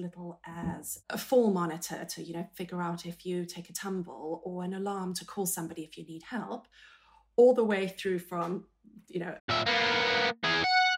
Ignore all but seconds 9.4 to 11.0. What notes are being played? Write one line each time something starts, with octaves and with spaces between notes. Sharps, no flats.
A#2 E5
A#3 B3
E3 G#4
F#5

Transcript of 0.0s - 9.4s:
little as a fall monitor to, you know, figure out if you take a tumble, or an alarm to call somebody if you need help, all the way through from you know,